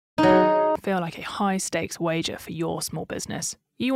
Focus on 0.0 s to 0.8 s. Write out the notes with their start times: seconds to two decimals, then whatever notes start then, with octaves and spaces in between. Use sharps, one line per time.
0.18 D#4
0.23 F#3
0.28 G#4